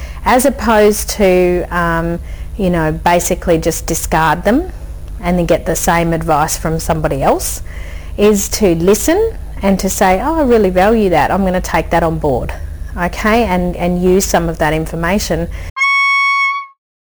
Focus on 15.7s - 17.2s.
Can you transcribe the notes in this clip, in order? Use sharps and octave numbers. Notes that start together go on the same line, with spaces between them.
C#6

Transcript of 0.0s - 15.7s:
As opposed to, um, you know, basically just discard them and then get the same advice from somebody else is to listen and to say, oh, I really value that. I'm going to take that on board. Okay, and, and use some of that information